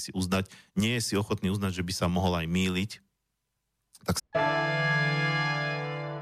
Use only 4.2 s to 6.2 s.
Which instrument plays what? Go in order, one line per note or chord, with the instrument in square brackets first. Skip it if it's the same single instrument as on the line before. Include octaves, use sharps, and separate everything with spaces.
[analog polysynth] D3 E3 [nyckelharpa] D5 F5 [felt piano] E5 A5 [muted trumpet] G#5